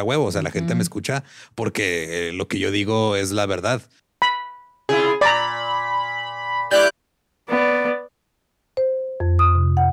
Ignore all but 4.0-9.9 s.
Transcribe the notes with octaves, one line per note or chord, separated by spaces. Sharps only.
B5
C3 E4 F4 G#4
A#2 D5 A#5 B5
A3 E4 G4 D5 D6 F#6 G6
B3 D5
C5
F2
D#6
C3
F#5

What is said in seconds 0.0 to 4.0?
huevo. O sea, la gente me escucha porque eh, lo que yo digo es la verdad